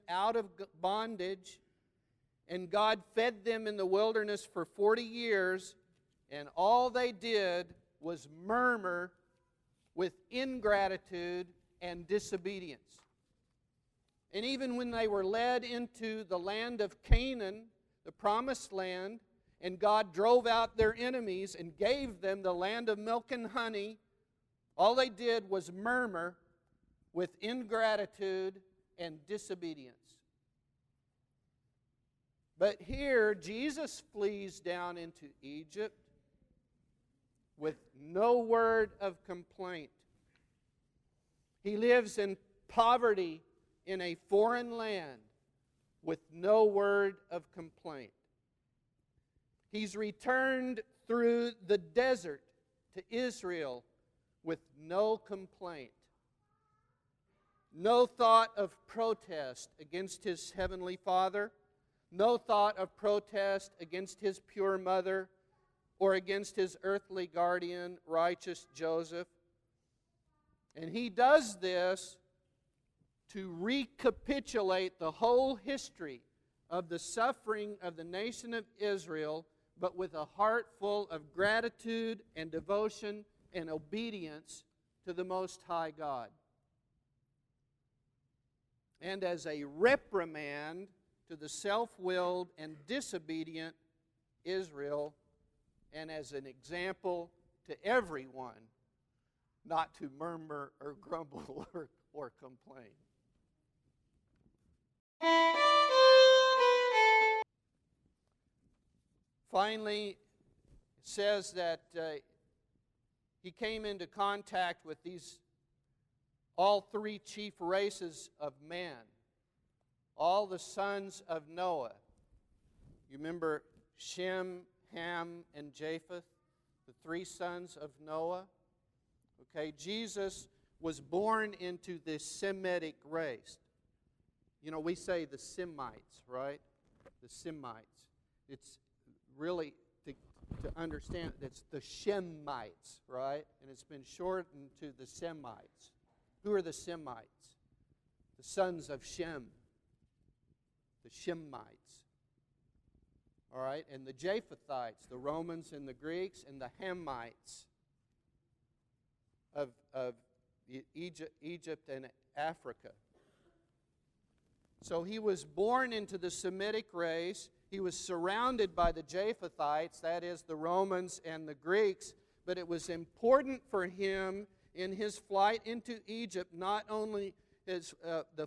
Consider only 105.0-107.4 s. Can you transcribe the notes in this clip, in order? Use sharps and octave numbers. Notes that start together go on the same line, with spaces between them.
E4
D5
C5
B4
A4